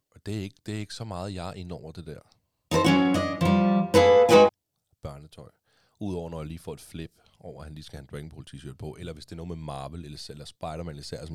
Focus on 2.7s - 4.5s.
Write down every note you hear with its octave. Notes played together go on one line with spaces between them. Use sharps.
D#4 A4 A#4 C5
F#3 C#4 F#4
D4 D#5
F3 G3
A#3 G#4 A4 B4
G#3 D#4 F#4 B4 G5 G#5